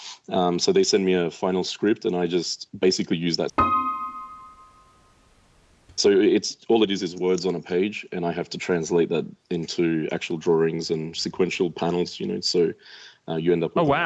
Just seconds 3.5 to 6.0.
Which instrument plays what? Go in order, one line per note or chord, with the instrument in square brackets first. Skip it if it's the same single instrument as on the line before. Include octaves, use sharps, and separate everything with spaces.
[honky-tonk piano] C6 D#6